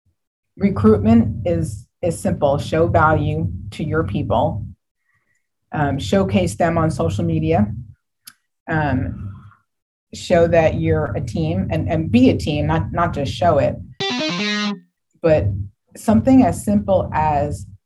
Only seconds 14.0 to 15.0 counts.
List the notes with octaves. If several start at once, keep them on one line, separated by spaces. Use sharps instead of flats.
G4
B3
D#4
F3
G#3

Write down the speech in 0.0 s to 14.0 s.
recruitment is is simple. Show value to your people. Um, showcase them on social media. Um, show that you're a team and, and be a team not not just show it